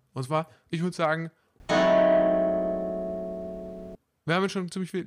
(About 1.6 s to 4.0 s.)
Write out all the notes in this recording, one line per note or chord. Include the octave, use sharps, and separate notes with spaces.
F#3 G#3 A3 C4 D#4 E4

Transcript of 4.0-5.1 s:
wir haben jetzt schon ziemlich viel.